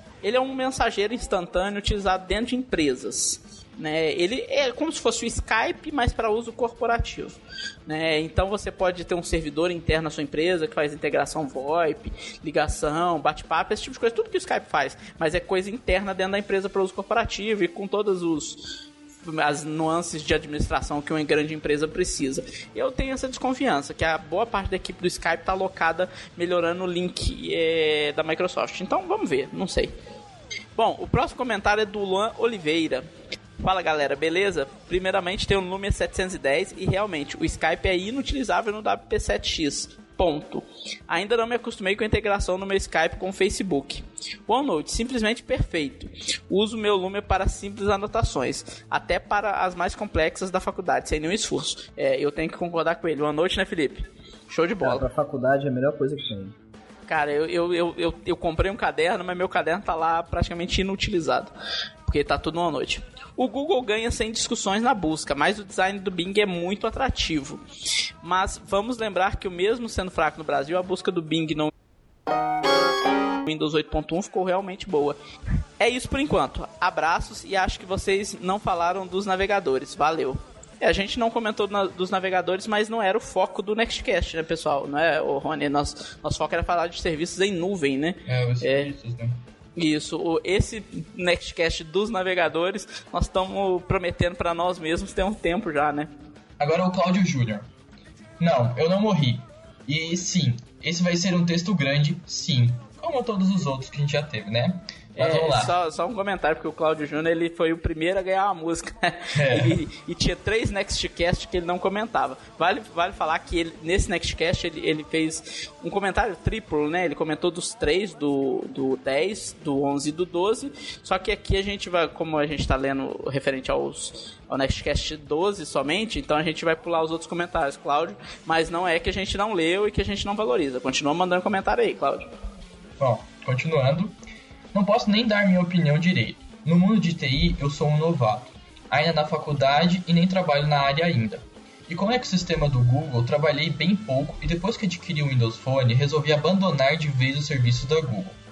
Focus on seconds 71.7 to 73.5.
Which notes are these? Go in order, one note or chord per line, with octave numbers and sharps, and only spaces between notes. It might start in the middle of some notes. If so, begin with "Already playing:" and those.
D#3 D#5 F#5
F3 C#4 G4 G#4 C#6 G#6
G3 C#4 G#4 A#4 G5